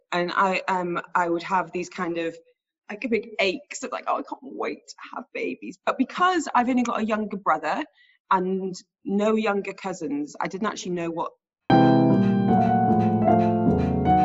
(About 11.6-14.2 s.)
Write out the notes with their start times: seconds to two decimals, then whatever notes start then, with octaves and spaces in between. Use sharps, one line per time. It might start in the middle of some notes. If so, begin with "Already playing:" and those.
11.70 C3 E3 G#3 G5
12.10 A#2 G3
12.48 A#2 F#3 A3 F#5
12.57 F5
12.66 F#5
12.88 A2 F3 G#3
13.22 E5
13.27 A2 F3 A3 F5
13.66 E2 C#3 F#3 A3
14.05 D#3 F#3 F#5